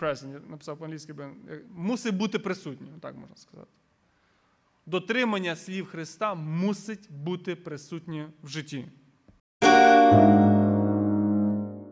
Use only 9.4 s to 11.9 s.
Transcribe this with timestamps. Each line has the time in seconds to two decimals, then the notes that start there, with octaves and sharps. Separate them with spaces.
9.62 A#3 D4 F#4 G4
10.11 G#2 E5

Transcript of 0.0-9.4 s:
present. Я написав по-англійськи, е, мусить бути присутнім, так можна сказати. Дотримання слів Христа мусить бути присутнє в житті.